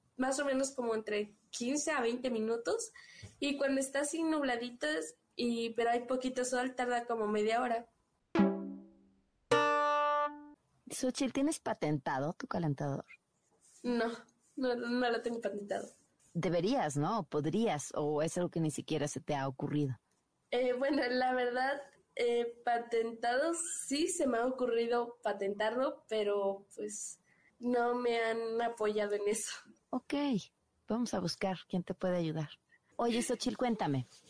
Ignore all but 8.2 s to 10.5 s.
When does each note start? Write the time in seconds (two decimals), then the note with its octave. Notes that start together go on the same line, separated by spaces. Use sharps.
8.35 G3 C#4 E4
9.51 D4 A#4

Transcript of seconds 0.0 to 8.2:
más o menos como entre 15 a 20 minutos. Y cuando está así nubladitos, y, pero hay poquito sol, tarda como media hora.